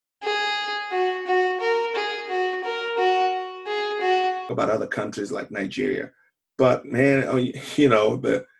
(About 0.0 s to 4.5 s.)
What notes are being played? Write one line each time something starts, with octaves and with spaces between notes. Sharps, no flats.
G#4
F#4
F#4
A#4
G#4
F#4
A#4
F#4
G#4
F#4